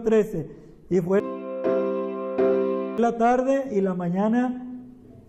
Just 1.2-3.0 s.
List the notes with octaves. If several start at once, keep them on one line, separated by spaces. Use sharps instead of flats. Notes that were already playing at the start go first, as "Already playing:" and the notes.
Already playing: G3 C4 E4 C5
G3 C4 E4 G4 C5
G3 C4 E4 G4 C5